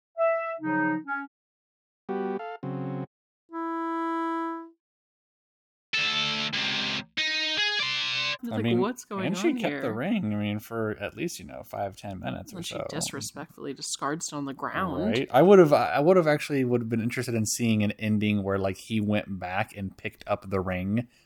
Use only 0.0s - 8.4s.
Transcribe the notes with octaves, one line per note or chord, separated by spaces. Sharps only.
E5
C#3 F3 F#3 D#4
C#4
G3 B3 F#4 G4
A4 F5
C#3 F#3 C4
E4
D2 A4
C#2 C3
D#4
G#4
D5 C6